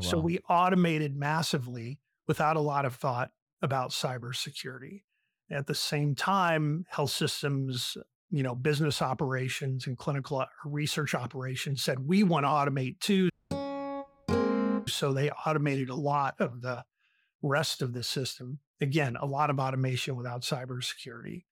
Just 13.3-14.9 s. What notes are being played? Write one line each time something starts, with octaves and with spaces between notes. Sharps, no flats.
C#4
G#3 A#3 C4